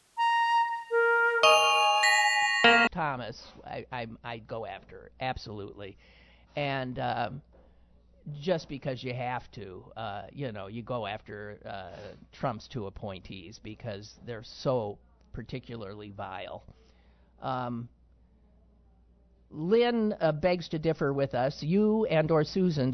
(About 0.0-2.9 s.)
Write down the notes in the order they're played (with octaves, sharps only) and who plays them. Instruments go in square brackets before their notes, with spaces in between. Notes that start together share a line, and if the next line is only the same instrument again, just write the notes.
[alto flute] A#5
A#4
[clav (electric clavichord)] D#5 [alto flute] G#5 [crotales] C#6 F7
[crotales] A#6 B6
[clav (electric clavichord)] A#3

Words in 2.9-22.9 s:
Thomas I, I I'd go after absolutely, and um, just because you have to, uh, you know, you go after uh, Trump's two appointees because they're so particularly vile. Um, Lynn uh, begs to differ with us. You and or Susan